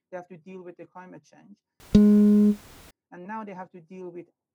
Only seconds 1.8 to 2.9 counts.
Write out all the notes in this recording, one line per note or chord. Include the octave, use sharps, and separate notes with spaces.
G#3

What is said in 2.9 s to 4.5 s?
And now they have to deal with,